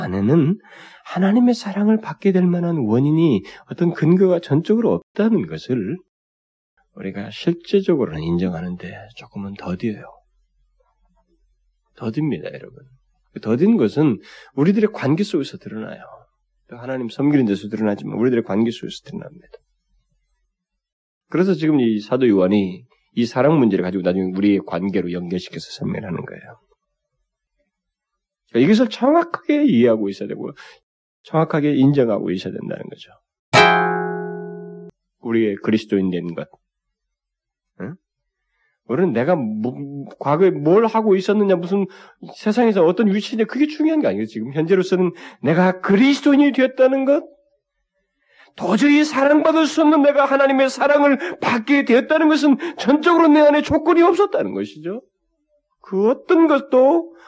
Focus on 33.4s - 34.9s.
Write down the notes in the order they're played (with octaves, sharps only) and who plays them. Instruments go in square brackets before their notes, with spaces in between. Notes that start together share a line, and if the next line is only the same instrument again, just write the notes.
[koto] F3 E4 F#4 G#4 E5 G5